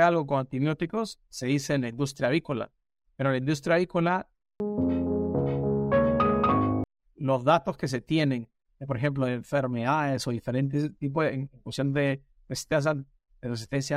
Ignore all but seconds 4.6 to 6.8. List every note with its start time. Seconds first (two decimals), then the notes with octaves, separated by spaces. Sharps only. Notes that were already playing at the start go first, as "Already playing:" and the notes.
Already playing: G#3
4.77 F2
5.06 G#3
5.34 C#2
5.63 G#3
5.92 D#2 C#5
6.20 G#3 D#6
6.43 D#6
6.49 G#1 C#6